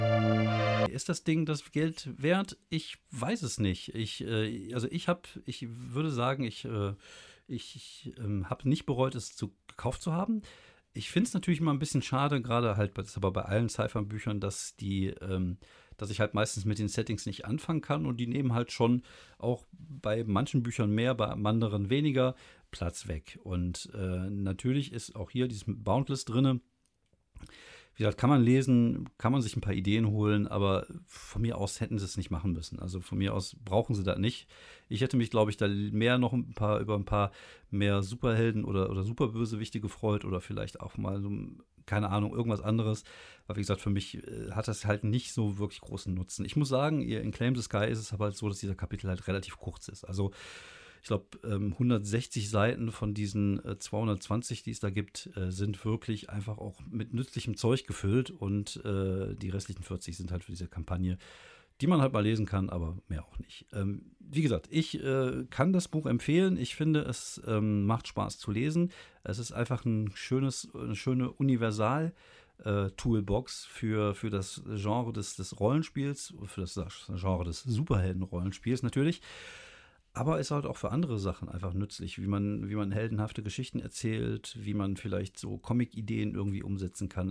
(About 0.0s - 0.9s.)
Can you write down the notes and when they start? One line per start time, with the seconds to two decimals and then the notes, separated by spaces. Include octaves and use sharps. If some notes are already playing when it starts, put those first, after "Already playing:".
Already playing: A2 D5 F5
0.46 C5 D#5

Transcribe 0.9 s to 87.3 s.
Ist das Ding das Geld wert? Ich weiß es nicht. Ich, äh, also ich habe, ich würde sagen, ich, äh, ich, ich ähm, habe nicht bereut, es zu, gekauft zu haben ich finde es natürlich immer ein bisschen schade, gerade halt, das ist aber bei allen Cypher-Büchern, dass die, ähm, dass ich halt meistens mit den Settings nicht anfangen kann und die nehmen halt schon auch bei manchen Büchern mehr, bei anderen weniger Platz weg. Und äh, natürlich ist auch hier dieses Boundless drinne. Wie gesagt, kann man lesen, kann man sich ein paar Ideen holen, aber von mir aus hätten sie es nicht machen müssen. Also von mir aus brauchen sie das nicht. Ich hätte mich, glaube ich, da mehr noch ein paar über ein paar mehr Superhelden oder, oder Superbösewichte gefreut oder vielleicht auch mal so, keine Ahnung, irgendwas anderes. Aber wie gesagt, für mich äh, hat das halt nicht so wirklich großen Nutzen. Ich muss sagen, in Claim the Sky ist es aber halt so, dass dieser Kapitel halt relativ kurz ist. Also ich glaube, 160 Seiten von diesen 220, äh, die es da gibt, äh, sind wirklich einfach auch mit nützlichem Zeug gefüllt und äh, die restlichen 40 sind halt für diese Kampagne die man halt mal lesen kann, aber mehr auch nicht. Ähm, wie gesagt, ich kann das Buch empfehlen. Ich finde, es ähm, macht Spaß zu lesen. Es ist einfach ein schönes, eine schöne Universal- Toolbox für, für das Genre des, des Rollenspiels, für das Genre des Superhelden-Rollenspiels natürlich aber ist halt auch für andere Sachen einfach nützlich, wie man, wie man heldenhafte Geschichten erzählt, wie man vielleicht so Comic-Ideen irgendwie umsetzen kann.